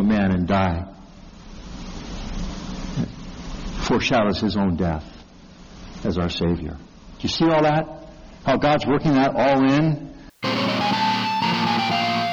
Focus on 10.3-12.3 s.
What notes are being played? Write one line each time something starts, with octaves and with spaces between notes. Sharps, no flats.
A#2 G3 C4 C5
C#5
D#5
G#5
A5
A2 F3 A#3 A#5
A5
G#5
G5
F5